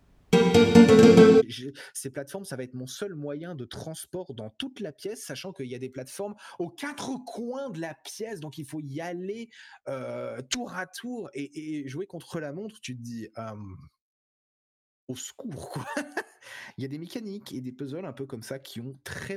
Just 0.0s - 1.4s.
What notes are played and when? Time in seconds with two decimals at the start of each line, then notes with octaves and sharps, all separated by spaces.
0.33 G3 A#3
0.54 A#3 D4
0.75 A#3 D4
0.88 A3 C4
0.99 C4
1.03 A#3 D4
1.17 A3 C4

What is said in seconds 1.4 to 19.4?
ces plateformes, ça va être mon seul moyen de transport dans toute la pièce, sachant qu'il y a des plateformes aux quatre coins de la pièce, donc il faut y aller euh, tour à tour et, jouer contre la montre. Tu te dis, au secours, quoi. Il y a des mécaniques et des puzzles un peu comme ça qui ont très